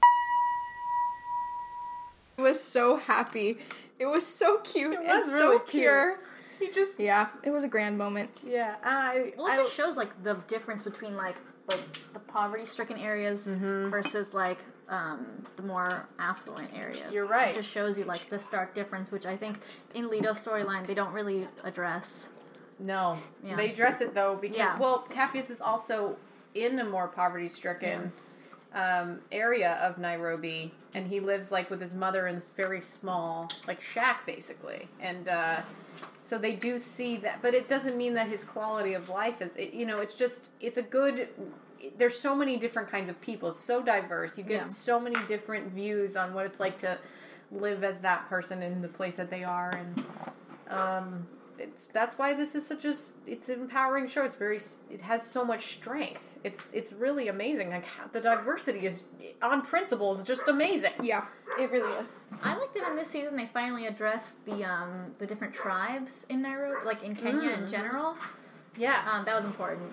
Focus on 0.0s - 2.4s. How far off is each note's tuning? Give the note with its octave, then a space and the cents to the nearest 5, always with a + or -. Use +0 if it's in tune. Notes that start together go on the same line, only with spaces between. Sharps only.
B5 -35